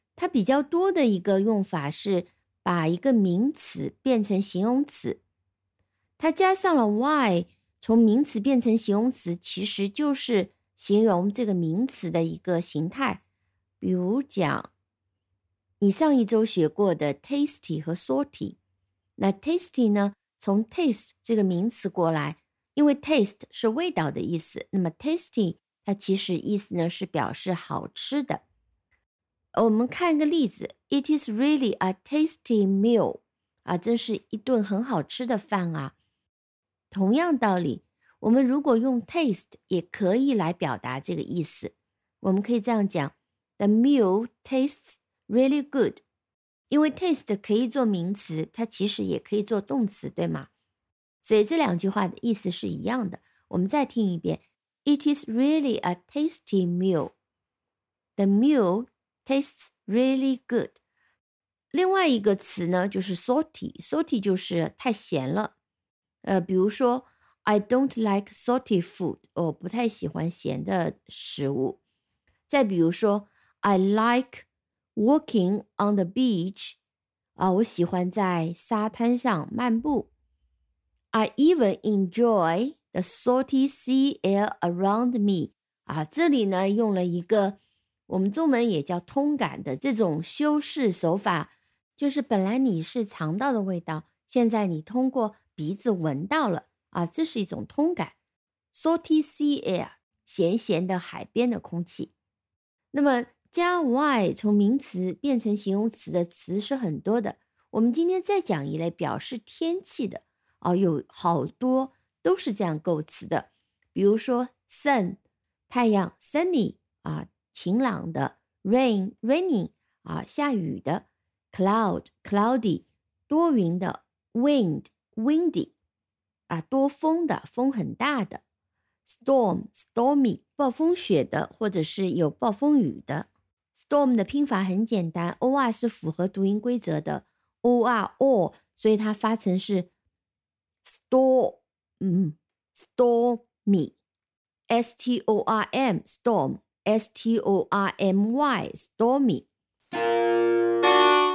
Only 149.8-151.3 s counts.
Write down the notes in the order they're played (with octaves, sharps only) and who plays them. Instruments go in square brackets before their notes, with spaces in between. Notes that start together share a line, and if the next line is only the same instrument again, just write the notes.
[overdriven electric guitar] F4 A#4
[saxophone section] D4 F#4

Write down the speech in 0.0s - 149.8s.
它比较多的一个用法是。把一个名词变成形容词，它加上了 y，从名词变成形容词，其实就是形容这个名词的一个形态。比如讲，你上一周学过的 tasty 和 salty，那 tasty 呢，从 taste 这个名词过来，因为 taste 是味道的意思，那么 tasty 它其实意思呢是表示好吃的。我们看一个例子，It is really a tasty meal，啊，真是一顿很好吃的饭啊。同样道理，我们如果用 taste 也可以来表达这个意思。我们可以这样讲：The meal tastes really good。因为 taste 可以做名词，它其实也可以做动词，对吗？所以这两句话的意思是一样的。我们再听一遍：It is really a tasty meal。The meal Tastes really good。另外一个词呢，就是 salty。salty 就是太咸了。呃，比如说，I don't like salty food。我不太喜欢咸的食物。再比如说，I like walking on the beach。啊，我喜欢在沙滩上漫步。I even enjoy the salty sea air around me。啊，这里呢用了一个。我们中文也叫通感的这种修饰手法，就是本来你是尝到的味道，现在你通过鼻子闻到了啊，这是一种通感。Salty sea air，咸咸的海边的空气。那么加 y 从名词变成形容词的词是很多的，我们今天再讲一类表示天气的啊，有好多都是这样构词的，比如说 sun 太阳，sunny 啊。晴朗的，rain raining 啊，下雨的，cloud cloudy 多云的，wind windy 啊，多风的，风很大的，storm stormy 暴风雪的，或者是有暴风雨的。storm 的拼法很简单，o r 是符合读音规则的，o r o，所以它发成是 storm，嗯，stormy，s t o r m storm。S T O R M Y，stormy，